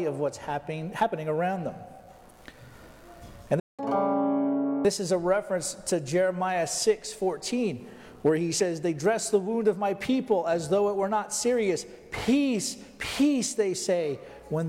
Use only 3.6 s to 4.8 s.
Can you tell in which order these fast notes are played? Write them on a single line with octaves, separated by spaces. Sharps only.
C#4 A3 C#3 G3